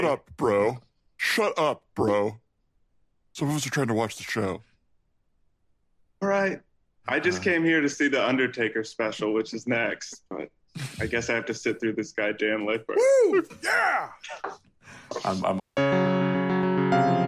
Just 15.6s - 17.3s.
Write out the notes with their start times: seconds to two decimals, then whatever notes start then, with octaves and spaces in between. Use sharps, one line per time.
15.77 C#3 C#5
15.92 F#3
16.06 F#3
16.21 C#3
16.35 C#3
16.50 F#3
16.63 F#3
16.77 C#3
16.92 C3 F5
17.07 F3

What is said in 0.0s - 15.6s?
up, bro. Shut up, bro. Some of us are trying to watch the show. All right. I just came here to see the Undertaker special, which is next. But I guess I have to sit through this guy Dan Lippert. Woo! Yeah! I'm I'm